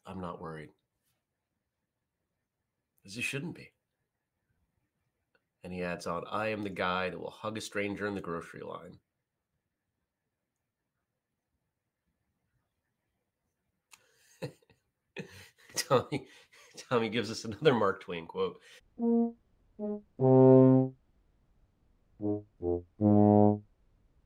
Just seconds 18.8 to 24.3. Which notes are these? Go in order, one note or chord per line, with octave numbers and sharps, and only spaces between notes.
A#3
G#3
C3
G#2
F2
G#2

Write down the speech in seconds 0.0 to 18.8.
I'm not worried. As you shouldn't be. And he adds on, I am the guy that will hug a stranger in the grocery line. Tommy, Tommy gives us another Mark Twain quote.